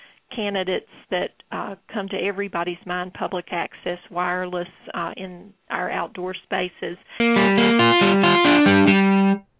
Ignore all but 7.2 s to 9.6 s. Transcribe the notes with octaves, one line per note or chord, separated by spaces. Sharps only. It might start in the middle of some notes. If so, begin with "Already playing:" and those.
Already playing: A#3
G3
A#3
F4
G3
F4
D4
G3
G3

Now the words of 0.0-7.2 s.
candidates that uh, come to everybody's mind public access wireless uh, in our outdoor spaces